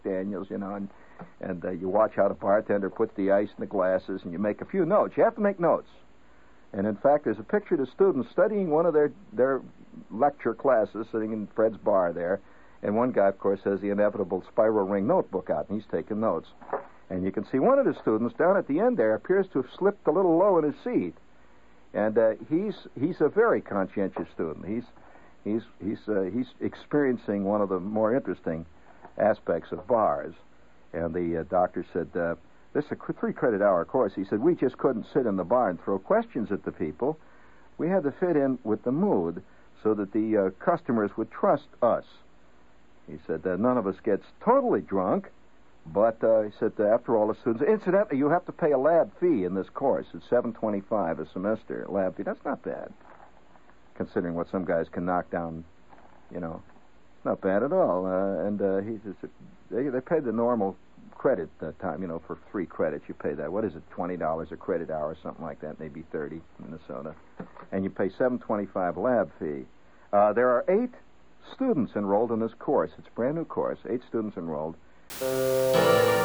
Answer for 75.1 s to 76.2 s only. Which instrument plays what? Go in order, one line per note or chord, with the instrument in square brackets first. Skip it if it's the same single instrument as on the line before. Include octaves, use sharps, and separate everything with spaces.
[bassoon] C3
[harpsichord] A2 E3 [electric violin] A#4 D5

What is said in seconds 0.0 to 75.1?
Daniels, you know, and and uh, you watch how the bartender puts the ice in the glasses, and you make a few notes. You have to make notes. And in fact, there's a picture of the students studying one of their their lecture classes, sitting in Fred's bar there, and one guy, of course, has the inevitable spiral ring notebook out, and he's taking notes. And you can see one of the students down at the end there appears to have slipped a little low in his seat. And uh, he's he's a very conscientious student. He's he's he's uh, he's experiencing one of the more interesting aspects of bars. And the uh, doctor said, uh, "This is a three credit hour course." He said, "We just couldn't sit in the bar and throw questions at the people. We had to fit in with the mood so that the uh, customers would trust us." He said, uh, "None of us gets totally drunk." But uh, he said, after all, the students. Incidentally, you have to pay a lab fee in this course. It's seven twenty-five a semester. Lab fee. That's not bad, considering what some guys can knock down. You know, not bad at all. Uh, and uh, he says they they pay the normal credit uh, time. You know, for three credits, you pay that. What is it? Twenty dollars a credit hour, something like that. Maybe thirty, Minnesota. And you pay seven twenty-five lab fee. Uh, there are eight students enrolled in this course. It's a brand new course. Eight students enrolled.